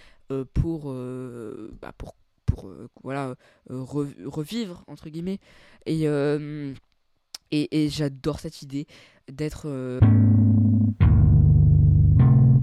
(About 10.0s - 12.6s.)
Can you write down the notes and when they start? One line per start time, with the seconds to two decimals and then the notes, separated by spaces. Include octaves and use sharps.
10.01 G#2 A3 B3 C#4
11.00 G1 D2 A#2 D#3
12.19 D1 C3 A3